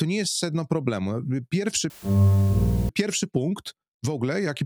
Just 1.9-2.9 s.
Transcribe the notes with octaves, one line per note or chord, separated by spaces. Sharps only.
G2
A#1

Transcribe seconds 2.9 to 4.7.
pierwszy punkt w ogóle, jaki